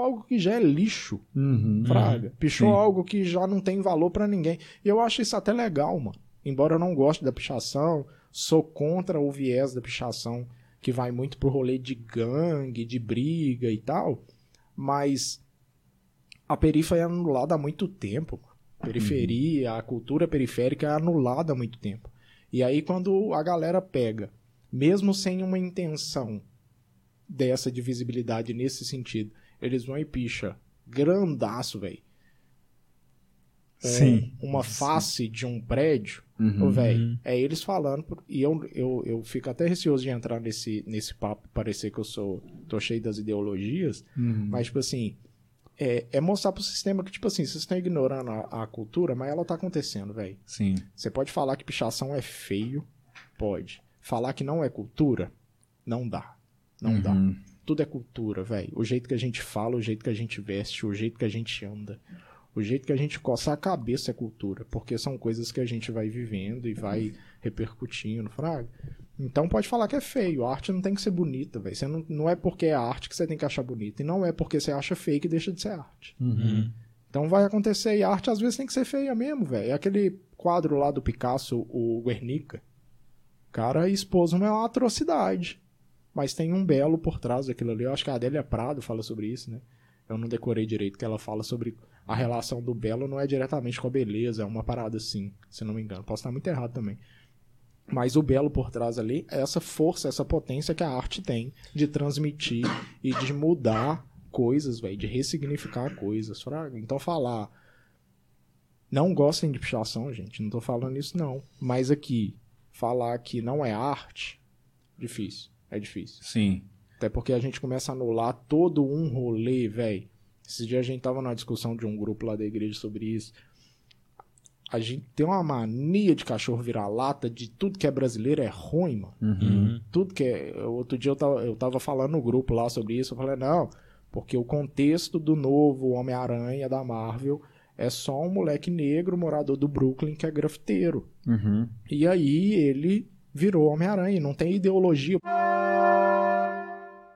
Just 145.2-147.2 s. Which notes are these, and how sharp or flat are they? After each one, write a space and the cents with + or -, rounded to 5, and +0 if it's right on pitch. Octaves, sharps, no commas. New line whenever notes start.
G3 +0 F4 +0